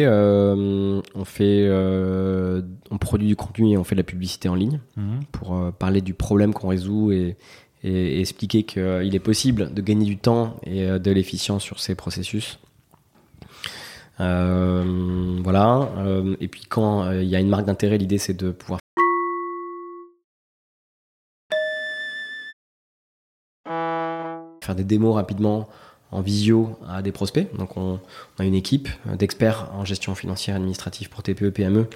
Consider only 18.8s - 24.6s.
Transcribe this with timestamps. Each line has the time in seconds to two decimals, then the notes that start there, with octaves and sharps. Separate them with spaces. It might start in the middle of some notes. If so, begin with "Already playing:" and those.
18.97 F4 C#6 B6
21.52 D#5 A6
23.67 E3